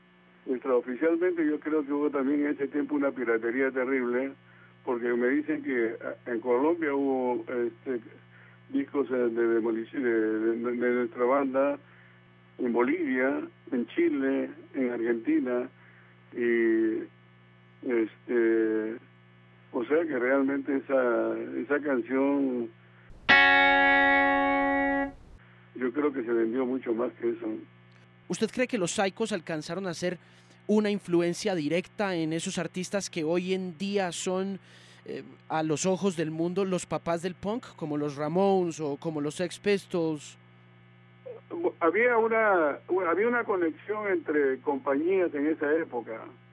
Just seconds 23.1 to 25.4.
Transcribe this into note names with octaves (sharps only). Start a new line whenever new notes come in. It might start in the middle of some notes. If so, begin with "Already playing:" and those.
C#4 F#4